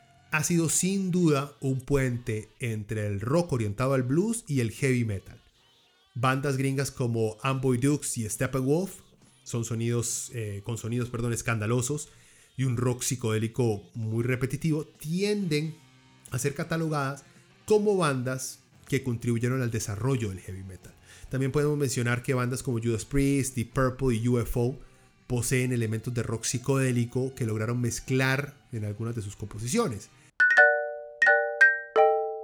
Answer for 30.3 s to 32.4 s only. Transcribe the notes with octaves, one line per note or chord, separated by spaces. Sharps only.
F#6 A6
A#6
A#4 D5 F#5 F#6 A6
A#6
A#4 D5 G5 F#6 A6
G6 A#6
A4 D#5 G5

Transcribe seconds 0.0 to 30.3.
ha sido sin duda un puente entre el rock orientado al blues y el heavy metal. Bandas gringas como Amboy Dukes y Steppenwolf son sonidos eh, con sonidos perdón, escandalosos y un rock psicodélico muy repetitivo tienden a ser catalogadas como bandas que contribuyeron al desarrollo del heavy metal. También podemos mencionar que bandas como Judas Priest, Deep Purple y UFO poseen elementos de rock psicodélico que lograron mezclar en algunas de sus composiciones.